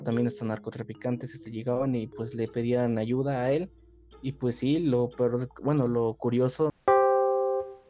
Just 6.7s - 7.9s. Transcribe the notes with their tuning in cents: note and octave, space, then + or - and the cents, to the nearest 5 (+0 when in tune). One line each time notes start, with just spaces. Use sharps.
G4 +0 C5 +0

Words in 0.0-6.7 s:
también estos narcotraficantes este, llegaban y pues le pedían ayuda a él. Y pues sí, lo peor, bueno, lo curioso,